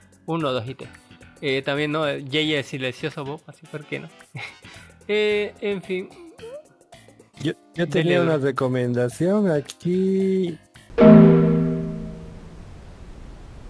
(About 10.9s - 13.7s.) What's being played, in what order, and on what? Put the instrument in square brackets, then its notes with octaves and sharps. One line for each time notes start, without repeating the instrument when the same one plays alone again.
[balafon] E3 A3 B3 G4 A#4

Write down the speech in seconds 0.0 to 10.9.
Uno, dos y tres. Eh, también, ¿no? Jay el silencioso Bob, así, ¿por qué no? Eh, en fin, Yo, yo tenía Dele, una recomendación aquí.